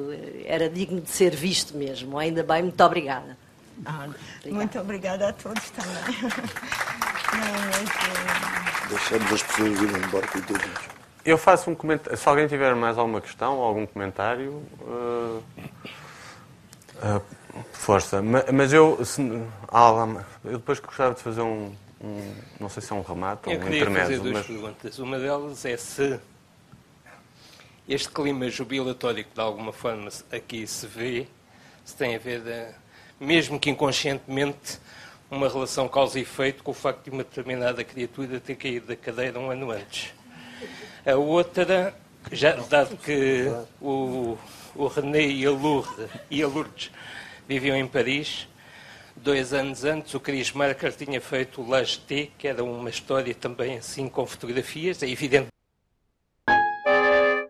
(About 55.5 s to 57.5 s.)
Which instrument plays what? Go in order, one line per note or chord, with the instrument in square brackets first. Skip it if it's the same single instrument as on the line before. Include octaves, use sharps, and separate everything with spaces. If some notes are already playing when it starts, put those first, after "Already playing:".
[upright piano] G#5 G#6
[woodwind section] C4 G#4 D5